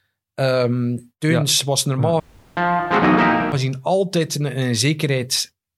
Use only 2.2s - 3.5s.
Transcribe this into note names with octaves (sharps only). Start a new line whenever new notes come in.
F3
F3 G#3 C4 F#4
B1 B2 E3 F#3 D#5
A#3 D#4 E5 G5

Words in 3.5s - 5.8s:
gezien altijd een, een zekerheid,